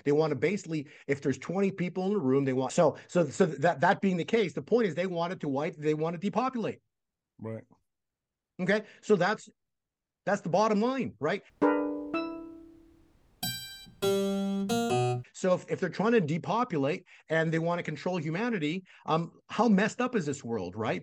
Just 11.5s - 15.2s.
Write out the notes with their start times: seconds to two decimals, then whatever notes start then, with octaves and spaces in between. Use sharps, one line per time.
11.62 D4 G#4 A#4 B4
12.14 E4 E6
13.43 G5
14.03 G3
14.70 A#3
14.90 B2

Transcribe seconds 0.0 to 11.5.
They want to basically, if there's 20 people in the room, they want so so so that that being the case, the point is they wanted to wipe, they want to depopulate. Right. Okay. So that's that's the bottom line, right?